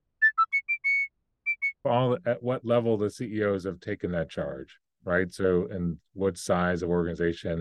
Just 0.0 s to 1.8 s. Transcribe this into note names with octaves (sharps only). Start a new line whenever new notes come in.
A6
E6
C#7
D7
C#7
D7
C#7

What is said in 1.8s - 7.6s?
all at what level the CEOs have taken that charge, right? So, and what size of organization,